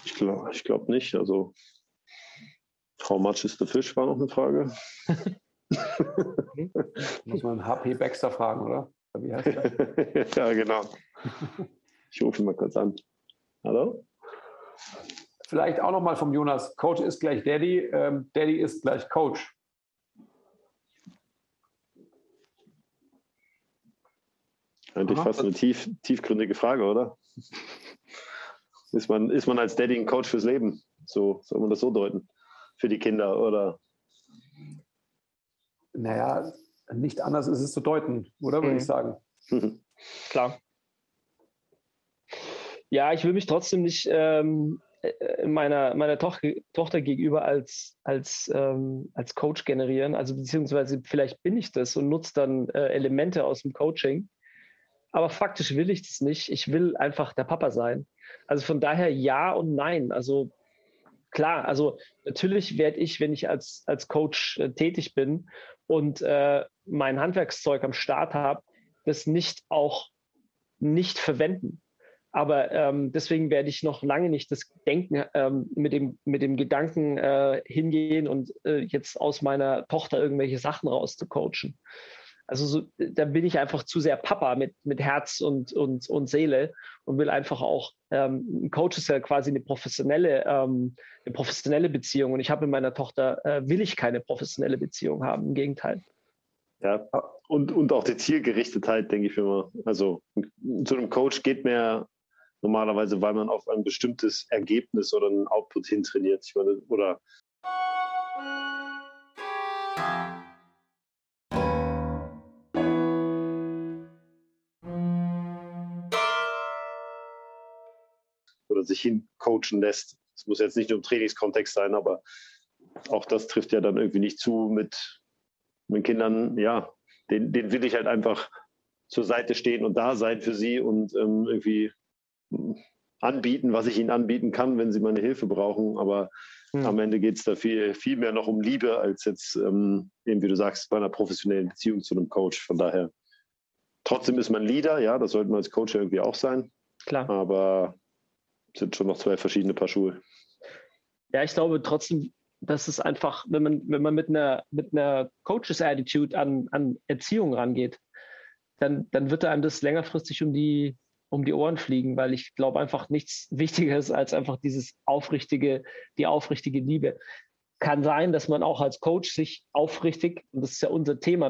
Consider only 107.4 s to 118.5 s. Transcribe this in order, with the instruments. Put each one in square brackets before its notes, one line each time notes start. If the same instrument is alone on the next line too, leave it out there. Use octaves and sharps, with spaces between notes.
[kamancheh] F#5 C#6
C#4 F#6
[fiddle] G4 [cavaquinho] G#4 C#5 B5
[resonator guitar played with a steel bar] F2 [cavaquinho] E5 G#5 C6
[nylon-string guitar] D#2 C#4 B4
[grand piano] E3 B3 C#5
[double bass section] F3
[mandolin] A#4 D5 E5 C6